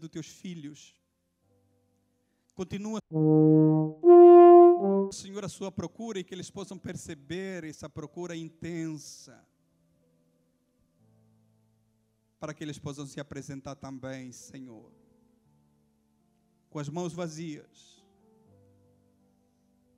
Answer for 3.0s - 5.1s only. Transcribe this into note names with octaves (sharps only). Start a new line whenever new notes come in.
D#3
F4
G3